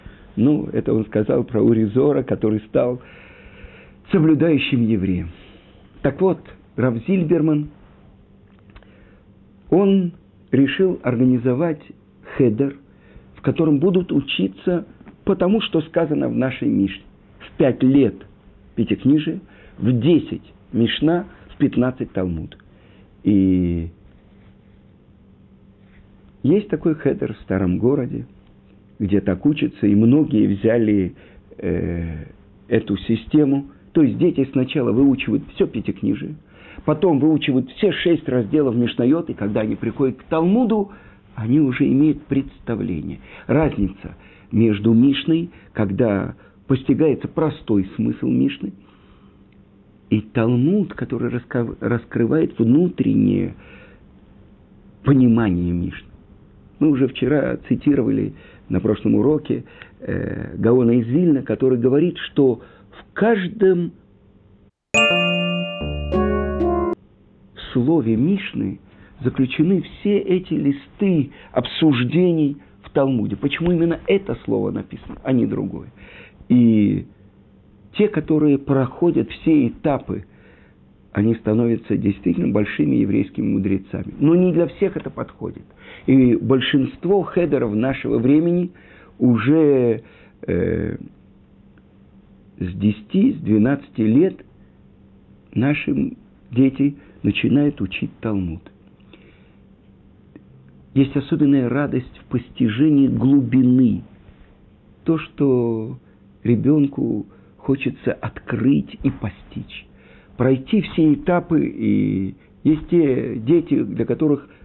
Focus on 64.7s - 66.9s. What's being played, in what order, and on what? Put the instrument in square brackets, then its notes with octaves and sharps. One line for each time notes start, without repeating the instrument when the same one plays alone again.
[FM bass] A3 [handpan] D5 F5 [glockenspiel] D#7 F7
[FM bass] F3
D2
[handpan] G#3 F#4 C#5
E4 F4